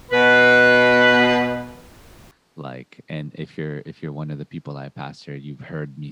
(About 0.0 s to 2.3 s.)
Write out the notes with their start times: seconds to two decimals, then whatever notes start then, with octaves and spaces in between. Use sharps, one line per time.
0.12 B2 B4